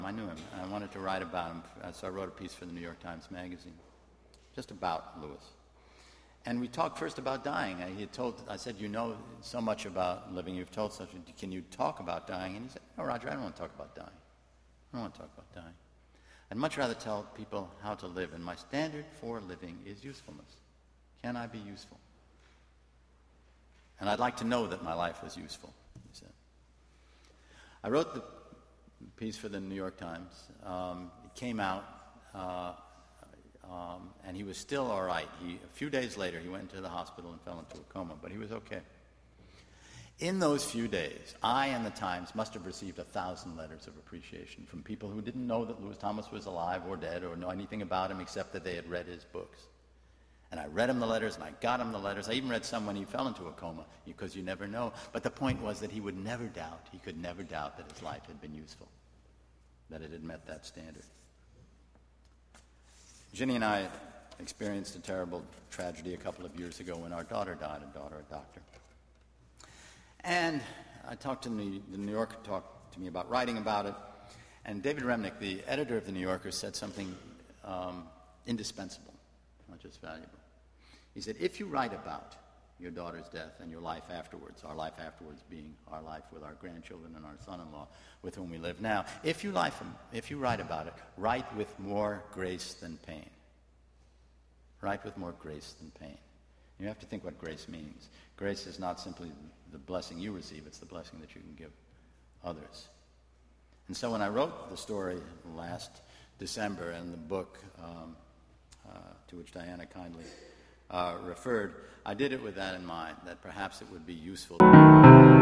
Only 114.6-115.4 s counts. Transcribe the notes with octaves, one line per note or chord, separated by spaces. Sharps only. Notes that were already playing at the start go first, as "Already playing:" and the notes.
Already playing: D#3 F#3 A3 B4
D#3
C3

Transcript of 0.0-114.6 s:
I knew him, and I wanted to write about him. Uh, so I wrote a piece for the New York Times Magazine, just about Lewis. And we talked first about dying. I, told, I said, You know so much about living, you've told such, can you talk about dying? And he said, No, Roger, I don't want to talk about dying. I don't want to talk about dying. I'd much rather tell people how to live, and my standard for living is usefulness. Can I be useful? And I'd like to know that my life was useful, he said. I wrote the piece for the New York Times. Um, it came out, uh, um, and he was still all right. He, a few days later, he went into the hospital and fell into a coma, but he was okay. In those few days, I and the Times must have received a thousand letters of appreciation from people who didn't know that Lewis Thomas was alive or dead or know anything about him except that they had read his books. And I read him the letters and I got him the letters. I even read some when he fell into a coma because you never know. But the point was that he would never doubt, he could never doubt that his life had been useful, that it had met that standard. Ginny and I experienced a terrible tragedy a couple of years ago when our daughter died, a daughter, a doctor. And I talked to the, the New Yorker talked to me about writing about it, and David Remnick, the editor of the New Yorker, said something um, indispensable, not just valuable. He said, if you write about your daughter's death and your life afterwards, our life afterwards being our life with our grandchildren and our son-in-law with whom we live now, if you, life, if you write about it, write with more grace than pain. Write with more grace than pain. You have to think what grace means. Grace is not simply the blessing you receive, it's the blessing that you can give others. And so when I wrote the story last December and the book um, to which Diana kindly uh, referred, I did it with that in mind, that perhaps it would be useful